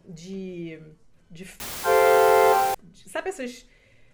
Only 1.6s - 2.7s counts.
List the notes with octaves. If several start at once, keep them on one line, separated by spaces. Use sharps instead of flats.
G4 A4 C5 F5 G5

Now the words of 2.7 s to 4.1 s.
de sabe essas.